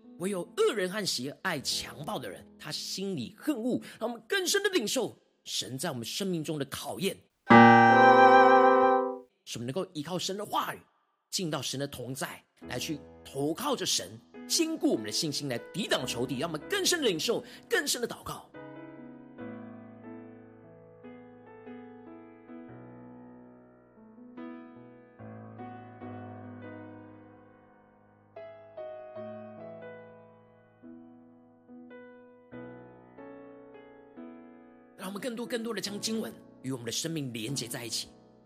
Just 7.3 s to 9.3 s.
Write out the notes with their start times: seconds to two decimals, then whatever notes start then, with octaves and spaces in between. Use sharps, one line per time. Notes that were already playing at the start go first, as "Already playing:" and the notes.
7.50 A#2 G5
7.89 C4 G4 B4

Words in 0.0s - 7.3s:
唯有恶人和喜爱强暴的人，他心里恨恶。让我们更深的领受神在我们生命中的考验。”